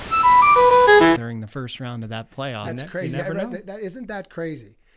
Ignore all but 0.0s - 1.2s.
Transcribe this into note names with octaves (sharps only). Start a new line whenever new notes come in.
E6
B5
D6
B4
B4
G#4
E3